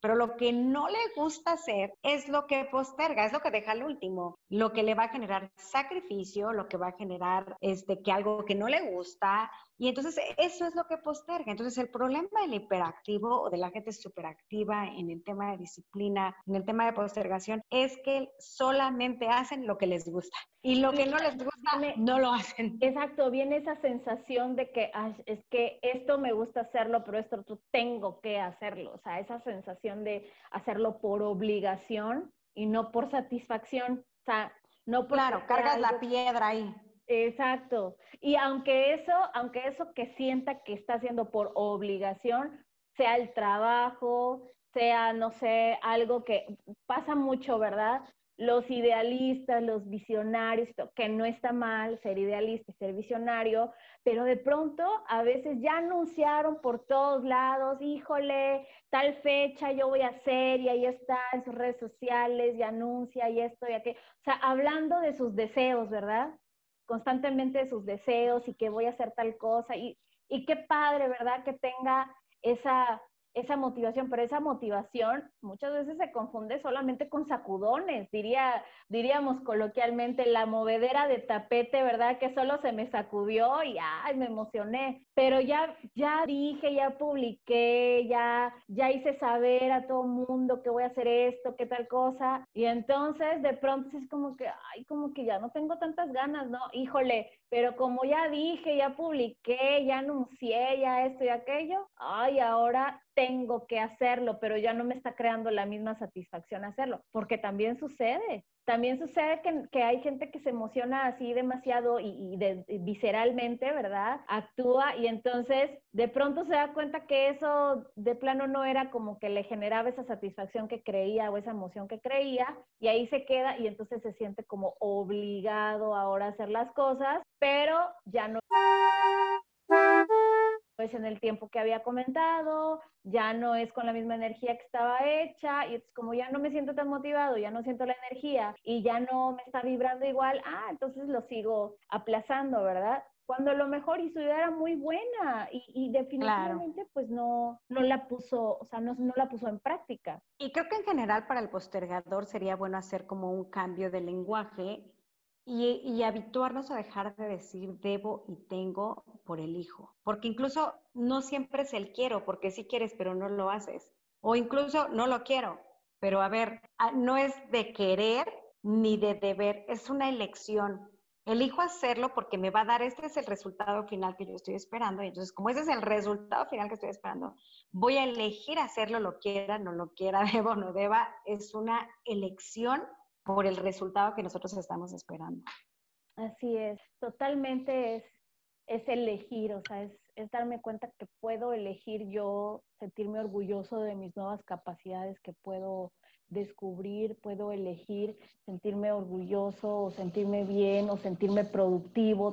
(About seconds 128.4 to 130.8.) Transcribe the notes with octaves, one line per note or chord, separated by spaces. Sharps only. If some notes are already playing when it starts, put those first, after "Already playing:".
G4 A#5
E4 G4
A4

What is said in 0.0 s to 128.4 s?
Pero lo que no le gusta hacer es lo que posterga, es lo que deja al último, lo que le va a generar sacrificio, lo que va a generar este, que algo que no le gusta. Y entonces eso es lo que posterga. Entonces el problema del hiperactivo o de la gente superactiva en el tema de disciplina, en el tema de postergación, es que solamente hacen lo que les gusta. Y lo que no les gusta, no lo hacen. Exacto, viene esa sensación de que es que esto me gusta hacerlo, pero esto tú tengo que hacerlo. O sea, esa sensación de hacerlo por obligación y no por satisfacción. O sea, no por Claro, cargas la piedra ahí. Exacto. Y aunque eso, aunque eso que sienta que está haciendo por obligación, sea el trabajo, sea, no sé, algo que pasa mucho, ¿verdad? Los idealistas, los visionarios, que no está mal ser idealista y ser visionario, pero de pronto a veces ya anunciaron por todos lados, híjole, tal fecha yo voy a hacer y ahí está en sus redes sociales y anuncia y esto y aquello. O sea, hablando de sus deseos, ¿verdad? Constantemente de sus deseos y que voy a hacer tal cosa y, y qué padre, ¿verdad? Que tenga esa esa motivación, pero esa motivación muchas veces se confunde solamente con sacudones, diría, diríamos coloquialmente, la movedera de tapete, ¿verdad? Que solo se me sacudió y ay, me emocioné, pero ya, ya dije, ya publiqué, ya, ya hice saber a todo mundo que voy a hacer esto, qué tal cosa, y entonces de pronto es como que, ay, como que ya no tengo tantas ganas, ¿no? Híjole, pero como ya dije, ya publiqué, ya anuncié, ya esto y aquello, ay, ahora tengo que hacerlo, pero ya no me está creando la misma satisfacción hacerlo, porque también sucede. También sucede que, hay gente que se emociona así demasiado y, visceralmente, ¿verdad? Actúa y entonces de pronto se da cuenta que eso de plano no era como que le generaba esa satisfacción que creía o esa emoción que creía y ahí se queda y entonces se siente como obligado ahora a hacer las cosas, pero ya no